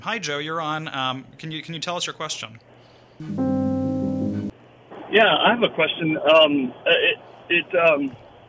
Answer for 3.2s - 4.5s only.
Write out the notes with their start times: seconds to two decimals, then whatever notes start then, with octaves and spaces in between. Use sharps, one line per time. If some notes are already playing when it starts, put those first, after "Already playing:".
Already playing: D#3
3.28 G2
3.38 C4
3.46 G2
3.65 G2
3.84 D#3
4.02 G2
4.21 G#2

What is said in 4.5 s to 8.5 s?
Yeah, I have a question. Um, it it um,